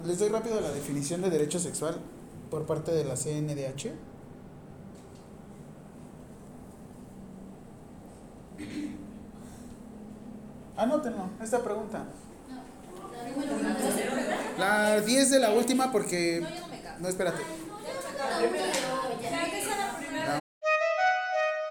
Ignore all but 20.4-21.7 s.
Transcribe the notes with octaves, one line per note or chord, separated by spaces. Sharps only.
D#5
E5
F#5
D#5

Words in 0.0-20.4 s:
les doy rápido la definición de derecho sexual por parte de la CNDH. Anótenlo, esta pregunta. La 10 de la última porque... No, yo no me caso. No, espérate. La